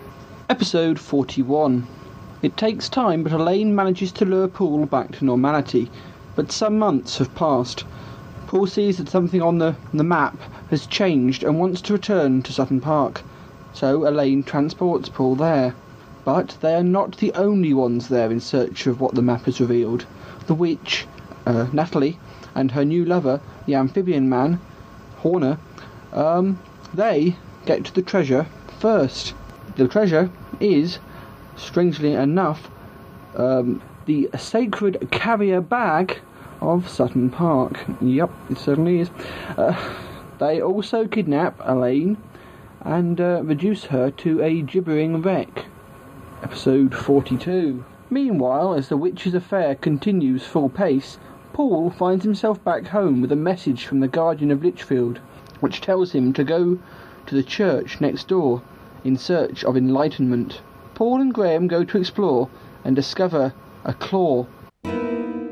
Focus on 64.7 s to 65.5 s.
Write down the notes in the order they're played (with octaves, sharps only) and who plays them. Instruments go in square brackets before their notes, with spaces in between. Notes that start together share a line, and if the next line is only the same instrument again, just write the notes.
[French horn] A#3 [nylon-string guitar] B3 D#4 E4